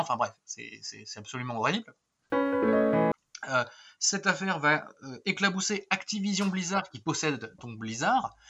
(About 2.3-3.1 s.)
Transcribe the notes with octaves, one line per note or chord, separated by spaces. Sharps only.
C#4 B4
B4
A3
C#5
D#5
E3 D#5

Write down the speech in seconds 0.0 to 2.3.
Enfin bref, c'est absolument horrible.